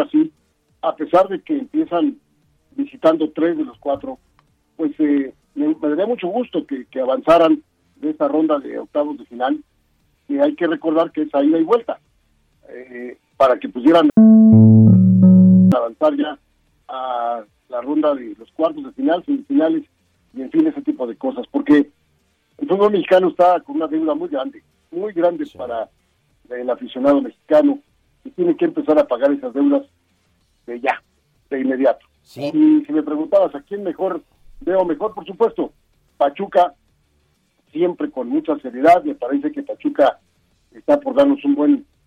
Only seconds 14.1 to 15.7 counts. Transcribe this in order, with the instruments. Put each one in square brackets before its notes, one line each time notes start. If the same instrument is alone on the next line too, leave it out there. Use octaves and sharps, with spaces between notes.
[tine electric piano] A3
A2
F#3
F#3